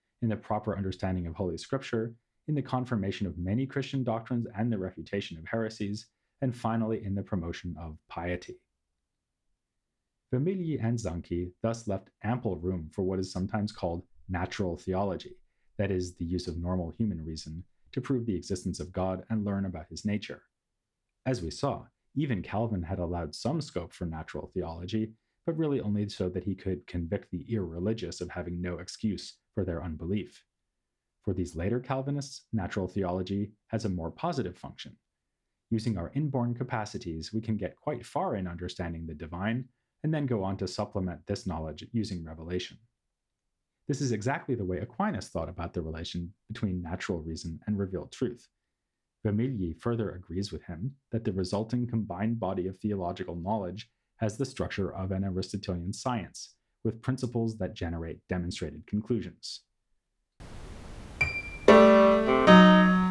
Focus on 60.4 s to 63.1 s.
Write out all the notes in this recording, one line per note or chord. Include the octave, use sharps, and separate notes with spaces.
D7
G3 A3
C3
F#3 D#4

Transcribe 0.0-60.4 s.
in the proper understanding of Holy Scripture, in the confirmation of many Christian doctrines and the refutation of heresies, and finally in the promotion of piety. Vermigli and Zanchi thus left ample room for what is sometimes called natural theology, that is, the use of normal human reason to prove the existence of God and learn about his nature. As we saw, even Calvin had allowed some scope for natural theology, but really only so that he could convict the irreligious of having no excuse for their unbelief. For these later Calvinists, natural theology has a more positive function. Using our inborn capacities, we can get quite far in understanding the divine and then go on to supplement this knowledge using revelation. This is exactly the way Aquinas thought about the relation between natural reason and revealed truth. Vermigli further agrees with him that the resulting combined body of theological knowledge has the structure of an Aristotelian science, with principles that generate demonstrated conclusions.